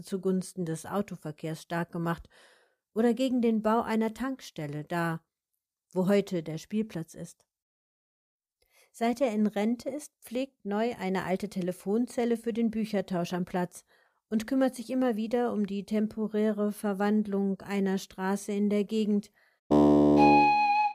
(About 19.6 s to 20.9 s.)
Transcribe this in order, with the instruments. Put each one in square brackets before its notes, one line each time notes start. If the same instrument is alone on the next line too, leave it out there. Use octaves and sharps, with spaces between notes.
[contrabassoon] D2
[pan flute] G#5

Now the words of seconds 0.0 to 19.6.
zugunsten des Autoverkehrs stark gemacht oder gegen den Bau einer Tankstelle da, wo heute der Spielplatz ist. Seit er in Rente ist, pflegt Neu eine alte Telefonzelle für den Büchertausch am Platz und kümmert sich immer wieder um die temporäre Verwandlung einer Straße in der Gegend